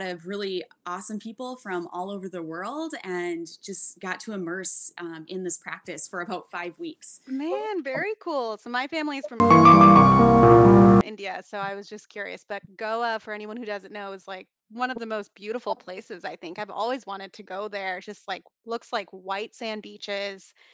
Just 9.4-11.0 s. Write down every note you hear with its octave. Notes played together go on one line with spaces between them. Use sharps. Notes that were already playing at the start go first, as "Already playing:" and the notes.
Already playing: G2 A#3 C6
E3 C#6
D6
G3
D6
C2 C#6
A#3
A#2
G3